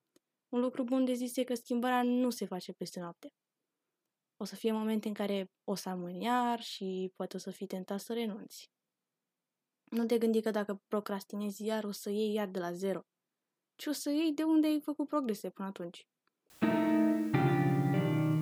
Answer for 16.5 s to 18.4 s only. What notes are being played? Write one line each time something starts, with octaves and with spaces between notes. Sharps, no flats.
A3 D#4 E4 A#4
B1 C#3 F3 D4 F4 G4
B2 D#3 D5